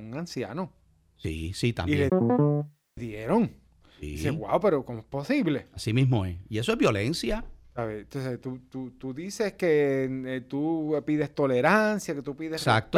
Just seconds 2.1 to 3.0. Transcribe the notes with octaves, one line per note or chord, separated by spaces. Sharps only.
F#3
A#2
B3
D3